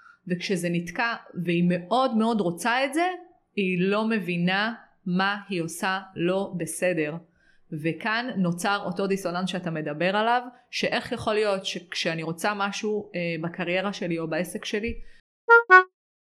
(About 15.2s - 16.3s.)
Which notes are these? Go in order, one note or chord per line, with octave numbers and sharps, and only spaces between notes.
A#4
F#4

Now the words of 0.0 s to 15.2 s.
וכשזה נתקע והיא מאוד מאוד רוצה את זה היא לא מבינה מה היא עושה לא בסדר. וכאן נוצר אותו דיסוננס שאתה מדבר עליו, שאיך יכול להיות שכשאני רוצה משהו אה, בקריירה שלי או בעסק שלי,